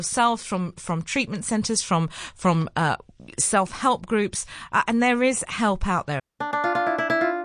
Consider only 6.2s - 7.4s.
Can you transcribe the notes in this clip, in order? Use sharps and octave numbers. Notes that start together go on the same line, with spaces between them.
D4
D4
F4
F4
E4
E4
E4
F4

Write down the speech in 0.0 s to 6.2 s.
yourself, from from treatment centres, from from uh, self help groups, uh, and there is help out there.